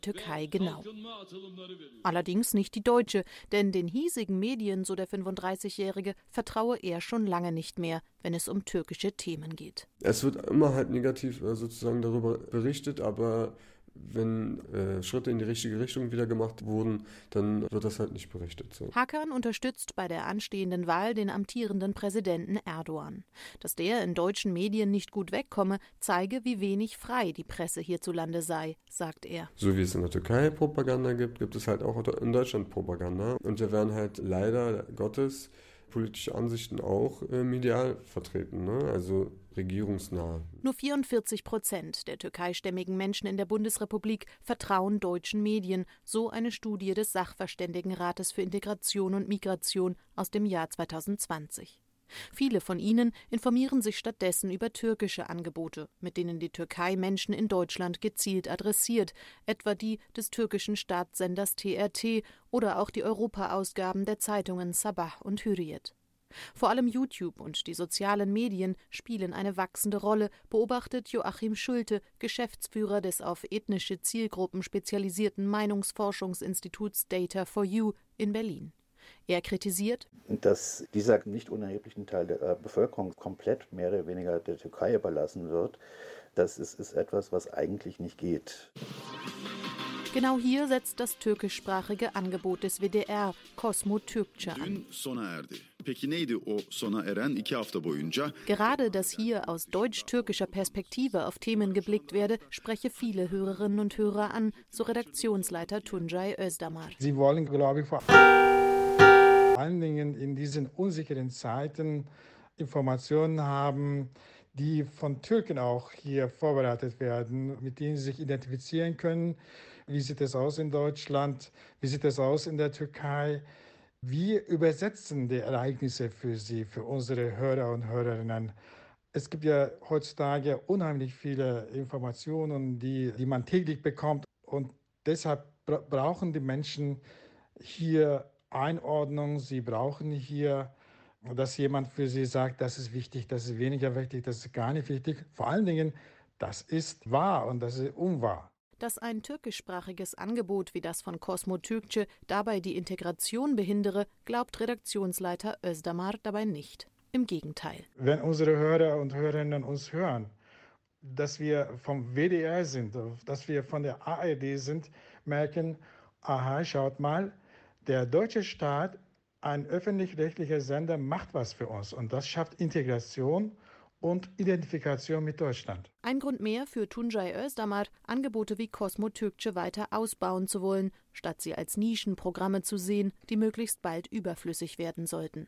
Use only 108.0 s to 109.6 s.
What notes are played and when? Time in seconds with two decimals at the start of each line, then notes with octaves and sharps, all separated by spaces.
108.09 B3 G4 A#4
108.99 B3 G4 A#4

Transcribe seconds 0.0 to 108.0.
Türkei genau. Allerdings nicht die deutsche, denn den hiesigen Medien, so der 35-Jährige, vertraue er schon lange nicht mehr, wenn es um türkische Themen geht. Es wird immer halt negativ äh, sozusagen darüber berichtet, aber wenn äh, Schritte in die richtige Richtung wieder gemacht wurden, dann wird das halt nicht berichtet. So. Hakan unterstützt bei der anstehenden Wahl den amtierenden Präsidenten Erdogan. Dass der in deutschen Medien nicht gut wegkomme, zeige, wie wenig frei die Presse hierzulande sei, sagt er. So wie es in der Türkei Propaganda gibt, gibt es halt auch in Deutschland Propaganda. Und wir werden halt leider Gottes politische Ansichten auch äh, medial vertreten, ne? also regierungsnah. Nur 44 Prozent der türkeistämmigen Menschen in der Bundesrepublik vertrauen deutschen Medien, so eine Studie des Sachverständigenrates für Integration und Migration aus dem Jahr 2020. Viele von ihnen informieren sich stattdessen über türkische Angebote, mit denen die Türkei Menschen in Deutschland gezielt adressiert, etwa die des türkischen Staatssenders TRT oder auch die Europa-Ausgaben der Zeitungen Sabah und Hürriyet. Vor allem YouTube und die sozialen Medien spielen eine wachsende Rolle, beobachtet Joachim Schulte, Geschäftsführer des auf ethnische Zielgruppen spezialisierten Meinungsforschungsinstituts Data for You in Berlin. Er kritisiert, dass dieser nicht unerheblichen Teil der äh, Bevölkerung komplett mehr oder weniger der Türkei überlassen wird. Das ist, ist etwas, was eigentlich nicht geht. Genau hier setzt das türkischsprachige Angebot des WDR Cosmo Türkçe an. Gerade, dass hier aus deutsch-türkischer Perspektive auf Themen geblickt werde, spreche viele Hörerinnen und Hörer an, so Redaktionsleiter Tunjay Özdamar. Sie wollen, glaube ich, vor